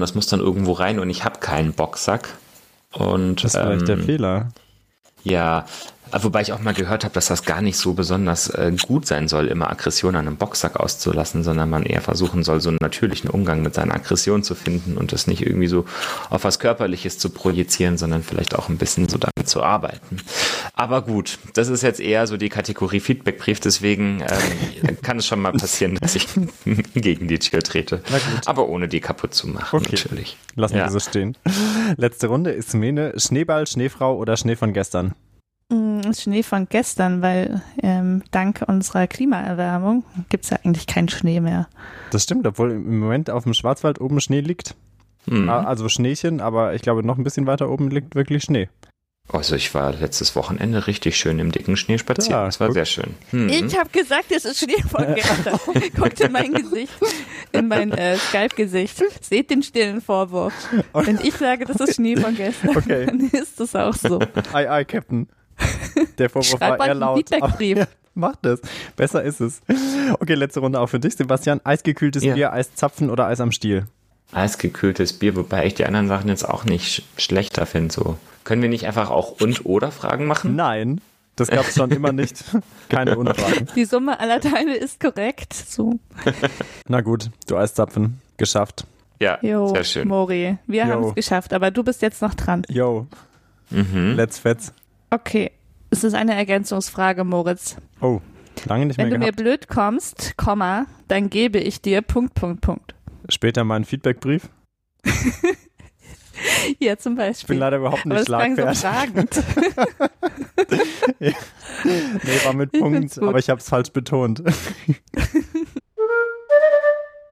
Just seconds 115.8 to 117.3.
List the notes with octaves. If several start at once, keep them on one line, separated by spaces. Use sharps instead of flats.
A4
A#4
D5
D#5
D5
D5